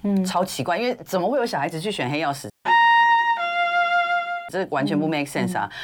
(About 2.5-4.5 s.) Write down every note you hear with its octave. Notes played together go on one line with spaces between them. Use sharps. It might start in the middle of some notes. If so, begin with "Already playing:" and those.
A#5
F5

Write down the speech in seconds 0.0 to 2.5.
嗯，超奇怪，因为怎么会有小孩子去选黑曜石？